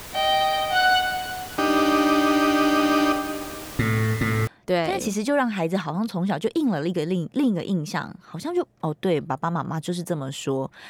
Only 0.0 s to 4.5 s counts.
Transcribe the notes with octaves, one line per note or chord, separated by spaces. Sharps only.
D#5 G5
F#5 F#6
D4 D#4 G4
A2
A2